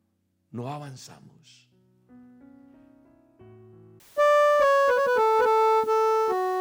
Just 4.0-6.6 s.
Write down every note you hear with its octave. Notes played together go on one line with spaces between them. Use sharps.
D5
C#5
B4
C#5
B4
A4
B4
A4
A4
F#4